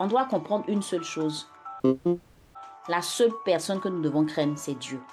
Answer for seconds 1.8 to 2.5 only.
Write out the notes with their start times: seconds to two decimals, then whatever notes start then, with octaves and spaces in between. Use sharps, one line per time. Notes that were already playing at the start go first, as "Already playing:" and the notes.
1.84 C3
2.05 F3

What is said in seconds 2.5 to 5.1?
La seule personne que nous devons craindre, c'est Dieu.